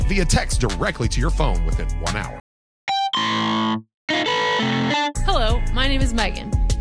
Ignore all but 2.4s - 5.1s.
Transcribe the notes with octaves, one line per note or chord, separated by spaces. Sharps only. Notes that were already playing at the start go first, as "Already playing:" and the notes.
G5
A2 C6
D#4 F4
A4 B4
C3 A3
D4 A5